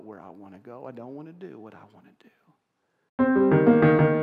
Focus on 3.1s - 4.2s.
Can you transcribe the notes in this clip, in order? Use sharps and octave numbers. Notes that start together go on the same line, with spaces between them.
C4
G3
D#3
A#3
D#3
D#3